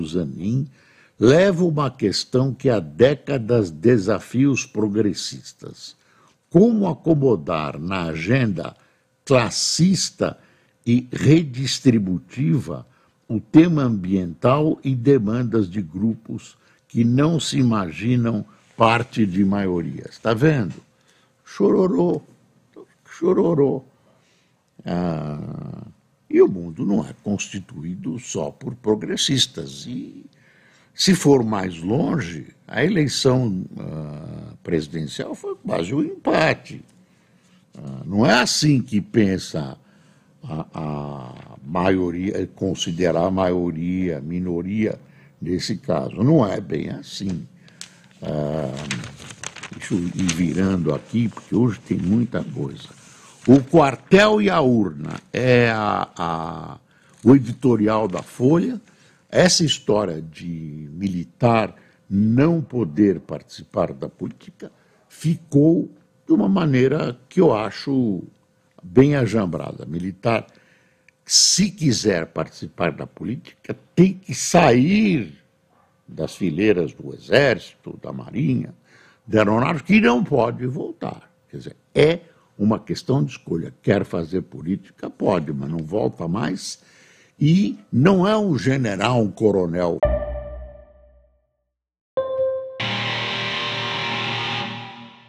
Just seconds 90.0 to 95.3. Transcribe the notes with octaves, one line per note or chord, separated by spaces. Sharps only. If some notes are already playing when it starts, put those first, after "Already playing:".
B1 D5
C5
A#2 G3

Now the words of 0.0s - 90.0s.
Zanin leva uma questão que há décadas desafios progressistas. Como acomodar na agenda classista e redistributiva o tema ambiental e demandas de grupos que não se imaginam parte de maiorias. Está vendo? Chororô, chororô. Ah, e o mundo não é constituído só por progressistas. E se for mais longe, a eleição uh, presidencial foi quase um empate. Uh, não é assim que pensa a, a, maioria, considerar a maioria, minoria nesse caso. Não é bem assim. Uh, deixa eu ir virando aqui, porque hoje tem muita coisa. O quartel e a urna é a, a o editorial da Folha essa história de militar não poder participar da política ficou de uma maneira que eu acho bem ajambrada. Militar, se quiser participar da política, tem que sair das fileiras do Exército, da Marinha, da Aeronáutica, e não pode voltar. Quer dizer, é uma questão de escolha. Quer fazer política? Pode, mas não volta mais e não é um general, um coronel